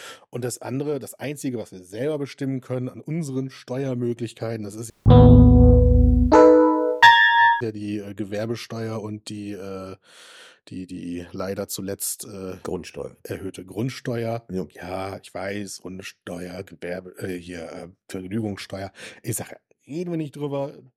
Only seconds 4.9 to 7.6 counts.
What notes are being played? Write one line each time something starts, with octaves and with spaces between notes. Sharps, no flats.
A1 D#2 B3
D#4 A4 B4
A#5 G#6 A6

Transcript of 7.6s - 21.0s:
ja die äh, Gewerbesteuer und die, äh, die, die leider zuletzt äh, Grundsteuer. erhöhte Grundsteuer. Ja. Ja, ich weiß, Rundesteuer, Gewerbe, äh, hier, äh, Vergnügungssteuer. Ich sage, reden wir nicht drüber.